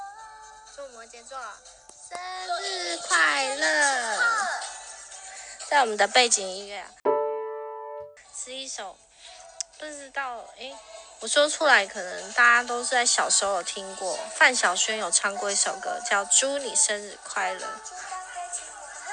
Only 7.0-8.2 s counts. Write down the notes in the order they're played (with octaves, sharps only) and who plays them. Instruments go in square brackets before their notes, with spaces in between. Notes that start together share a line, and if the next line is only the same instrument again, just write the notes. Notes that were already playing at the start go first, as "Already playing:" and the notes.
[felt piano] A4 D5 B5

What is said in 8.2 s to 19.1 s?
是一首不知道诶。我说出来，可能大家都是在小时候有听过。范晓萱有唱过一首歌，叫《祝你生日快乐》。